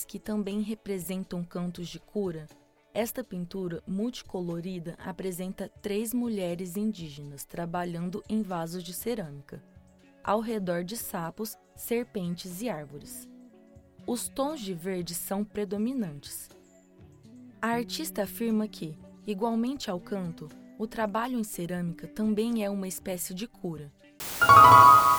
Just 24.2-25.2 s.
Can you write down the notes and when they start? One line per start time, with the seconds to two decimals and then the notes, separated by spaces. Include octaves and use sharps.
24.42 F6
24.49 C#6
24.57 D#6
24.64 B5
24.72 C#6